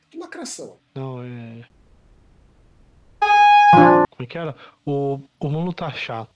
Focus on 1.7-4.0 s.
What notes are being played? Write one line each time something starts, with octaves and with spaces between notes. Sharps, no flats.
G#5
F3 D4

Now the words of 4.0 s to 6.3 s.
Como é que era? O, o mundo tá chato.